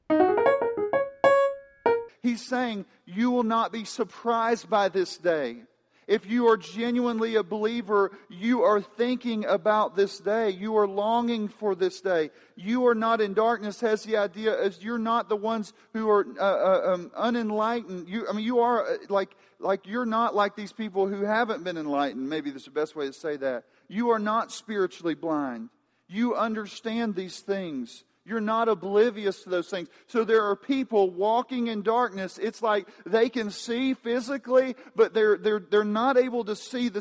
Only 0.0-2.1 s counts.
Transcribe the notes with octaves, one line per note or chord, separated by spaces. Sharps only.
D#4
F#4
G#4
A#4
C#5
A#4
G#4
C#5
C#5
A#4